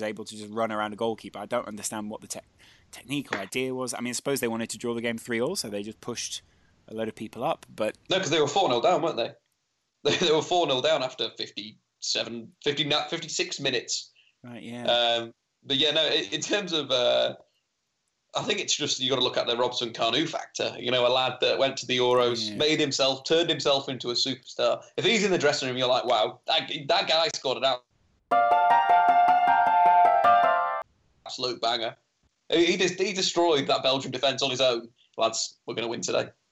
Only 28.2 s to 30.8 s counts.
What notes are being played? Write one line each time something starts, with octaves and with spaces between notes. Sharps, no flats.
D5 F5
F5 A5
G5 A#5
F5 A5
F5 A5
F5 A5
G5 A#5
F5 A5
F5 A5
E5 G5
D5 F5
C5 E5